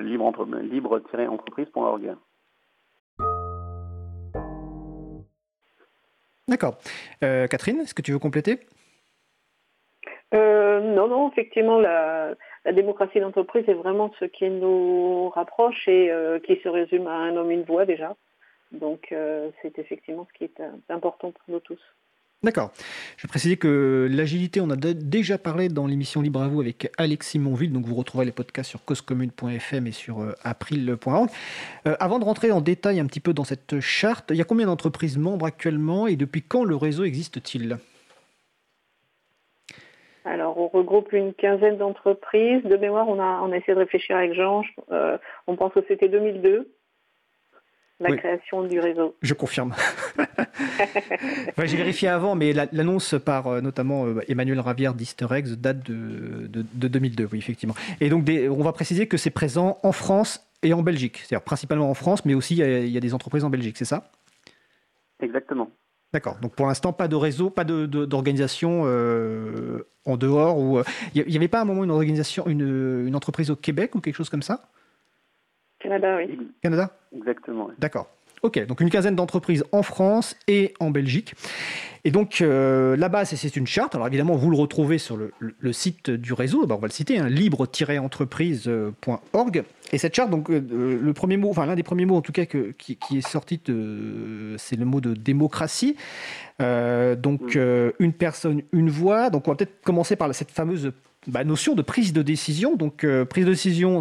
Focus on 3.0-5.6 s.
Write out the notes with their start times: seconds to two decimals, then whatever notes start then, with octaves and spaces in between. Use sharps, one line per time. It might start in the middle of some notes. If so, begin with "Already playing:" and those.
3.19 F2 A4 F5 D#6
4.34 G1 D#3 D#5